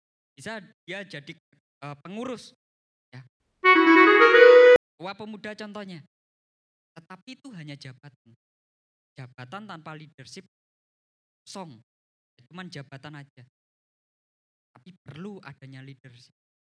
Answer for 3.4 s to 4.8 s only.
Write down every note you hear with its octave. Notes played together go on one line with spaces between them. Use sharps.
F#4
E4
E4
F#4
G#4
A#4
B4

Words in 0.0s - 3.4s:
bisa dia jadi uh, pengurus, ya,